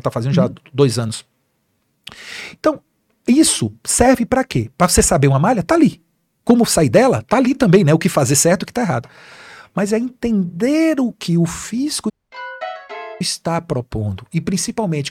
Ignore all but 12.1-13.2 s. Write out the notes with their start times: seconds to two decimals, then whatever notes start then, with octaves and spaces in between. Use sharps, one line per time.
12.32 C5 B5 F#6
12.61 D#5 E5 F#5
12.76 C#5
12.89 F4 G#4 A4 E5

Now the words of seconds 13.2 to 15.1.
está propondo e principalmente